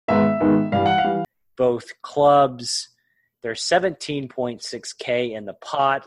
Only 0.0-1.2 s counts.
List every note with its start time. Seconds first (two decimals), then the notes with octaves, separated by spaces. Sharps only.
0.08 G#2 D#3 G#3 B3 E5
0.40 G#2 D#3 G#3 B3
0.72 G2 E3 G3 F5
0.86 F#5
0.98 F5
1.04 E3 G3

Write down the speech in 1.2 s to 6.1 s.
both clubs. There's 17.6K in the pot.